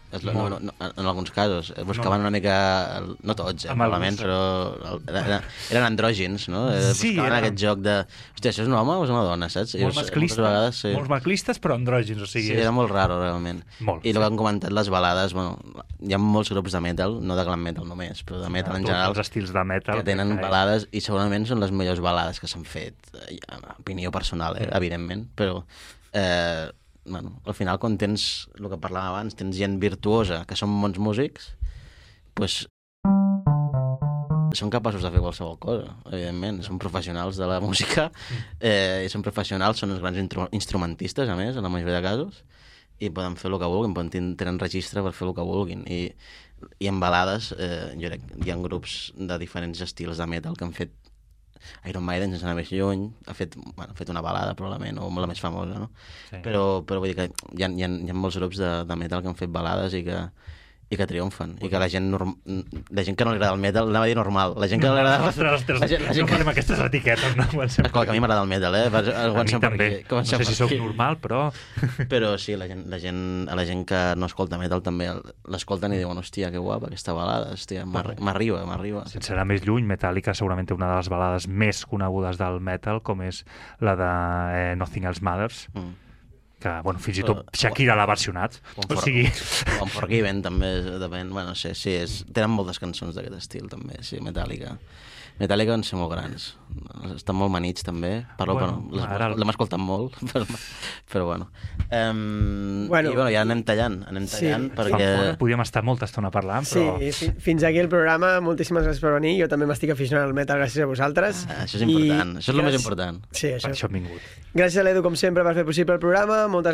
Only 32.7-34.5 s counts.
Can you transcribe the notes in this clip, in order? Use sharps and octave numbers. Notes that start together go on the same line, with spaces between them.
G3
D3
C3
D3
D#3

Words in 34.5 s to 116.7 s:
són capaços de fer qualsevol cosa, evidentment. Són professionals de la música, eh, i són professionals, són els grans instrumentistes, a més, en la majoria de casos, i poden fer el que vulguin, poden ten- tenen registre per fer el que vulguin. I, i en balades, eh, jo crec hi ha grups de diferents estils de metal que han fet Iron Maiden, sense anar més lluny, ha fet, bueno, ha fet una balada, probablement, o la més famosa, no? Sí. Però, però vull dir que hi ha, hi ha, hi ha molts grups de, de metal que han fet balades i que, i que triomfen. I que la gent, norm... la gent que no li agrada el metal, anava a dir normal, la gent que no li agrada... Ostres, ostres, la gent, la gent no que... farem aquestes etiquetes, no? Comencem Escolta, que a mi m'agrada el metal, eh? Per- A mi Comencem també. No Comencem sé si sóc normal, però... Però sí, la gent, la gent, a la gent que no escolta metal també l'escolten i diuen, hòstia, que guapa aquesta balada, hòstia, m'arri- m'arriba, m'arriba. Sense anar més lluny, Metallica segurament té una de les balades més conegudes del metal, com és la de eh, Nothing Else Matters, Mm. Que, bueno, fins i tot Shakira l'ha versionat. O O sigui, Unforgiven també, depèn, bueno, no sé, sí, és, tenen moltes cançons d'aquest estil també, sí, Metallica. Metallica van ser molt grans, estan molt manits també, parlo, Bueno, bueno, ara- l'hem escoltat molt, però, però bueno. Um, Bueno. I bueno, ja anem tallant, anem Sí. tallant, Fa perquè... Fora, podíem estar molta estona parlant, Sí, però... fi- fins aquí el programa. Moltíssimes gràcies per venir. Jo també m'estic aficionant al metal gràcies a vosaltres. Ah, això és important, això és el més important. Sí, Per això. això hem vingut. Gràcies a l'Edu, com sempre, per fer possible el programa. Moltes